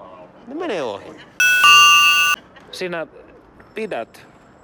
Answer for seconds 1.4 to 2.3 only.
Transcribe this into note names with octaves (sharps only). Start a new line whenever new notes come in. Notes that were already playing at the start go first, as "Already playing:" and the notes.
Already playing: F#6 E7
D6 F7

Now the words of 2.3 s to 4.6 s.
Sinä pidät